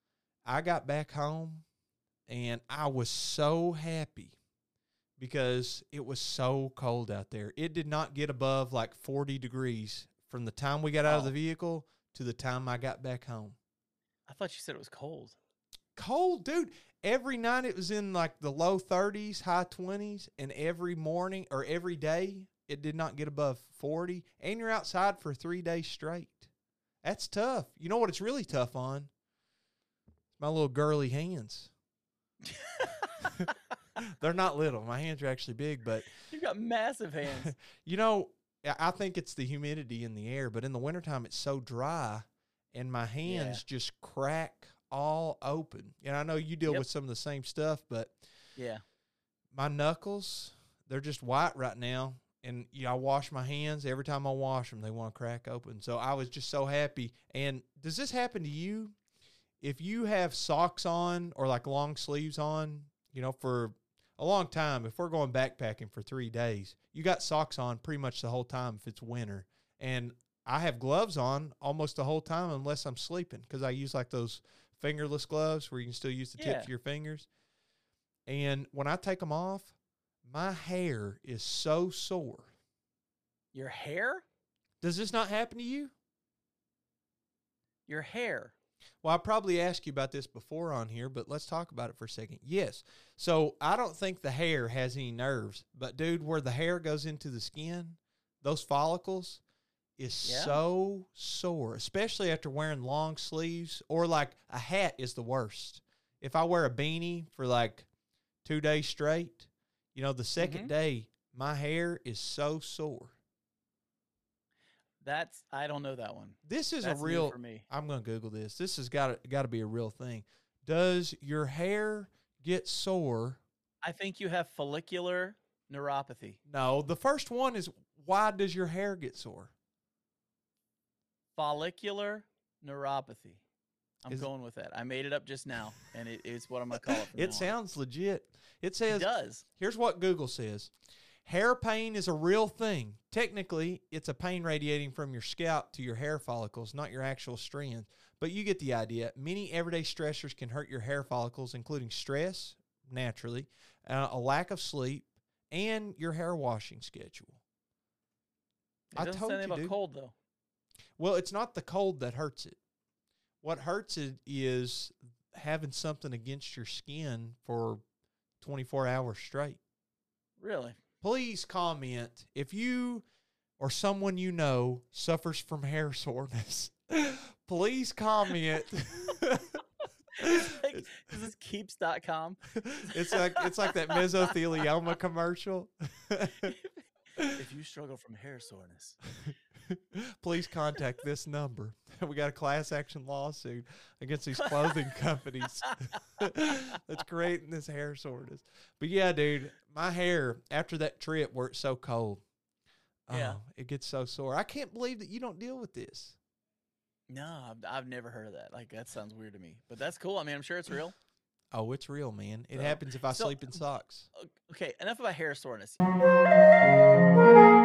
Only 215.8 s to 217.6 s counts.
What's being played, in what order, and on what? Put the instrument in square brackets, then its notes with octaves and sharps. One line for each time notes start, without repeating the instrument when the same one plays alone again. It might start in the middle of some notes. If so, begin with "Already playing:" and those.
Already playing: [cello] F#3
[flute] C5
F5
[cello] F#3 [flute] D#5
[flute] F5
[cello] C#3
[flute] D#5
[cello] F3
[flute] A#4
[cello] A#3
[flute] G#4